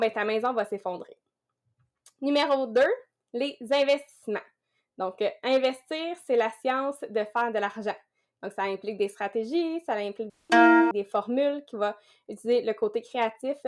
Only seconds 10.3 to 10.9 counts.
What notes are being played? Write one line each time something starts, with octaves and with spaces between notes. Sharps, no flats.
A#3 E4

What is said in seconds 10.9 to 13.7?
des formules qui vont utiliser le côté créatif